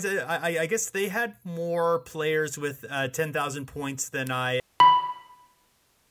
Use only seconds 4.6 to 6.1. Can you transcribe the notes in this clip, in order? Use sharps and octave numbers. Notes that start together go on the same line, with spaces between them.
B5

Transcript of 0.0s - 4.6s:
I, I, I guess they had more players with uh, ten thousand points than I